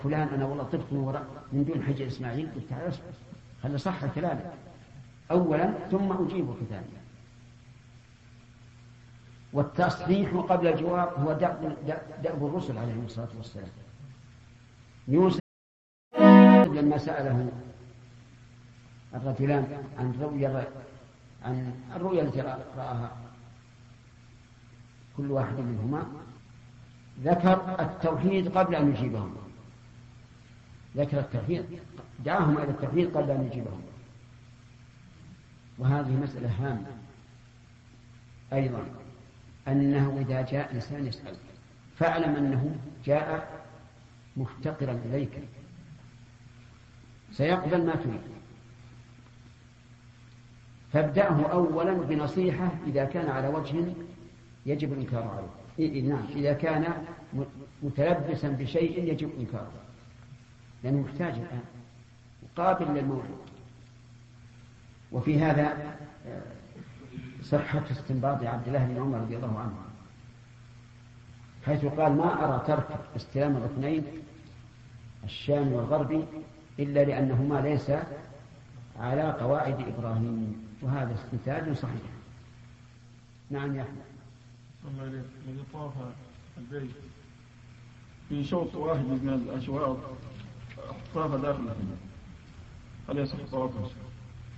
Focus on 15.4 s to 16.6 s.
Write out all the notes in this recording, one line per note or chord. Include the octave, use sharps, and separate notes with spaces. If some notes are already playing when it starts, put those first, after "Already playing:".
G3 B3 D#4